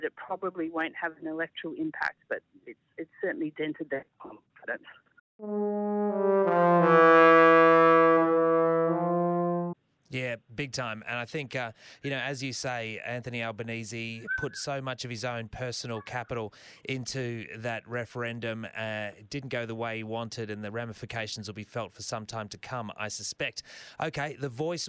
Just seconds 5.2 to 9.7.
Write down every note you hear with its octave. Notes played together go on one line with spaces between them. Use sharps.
G#3
G3
F3
E3
E3
F3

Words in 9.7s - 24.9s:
Yeah, big time. And I think, uh, you know, as you say, Anthony Albanese put so much of his own personal capital into that referendum. Uh, it didn't go the way he wanted, and the ramifications will be felt for some time to come, I suspect. Okay, The Voice